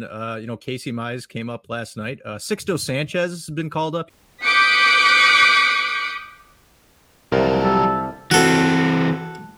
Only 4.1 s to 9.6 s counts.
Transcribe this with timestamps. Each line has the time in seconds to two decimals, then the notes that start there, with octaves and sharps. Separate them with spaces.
4.44 D6 D#6 F#6 G6 B6 C#7
7.32 C2 F3 F#3 A#4
7.64 G3 A4
8.31 E3 C4 F#4 A4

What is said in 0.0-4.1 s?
Uh, you know, Casey Mize came up last night. Uh, Sixto Sanchez has been called up.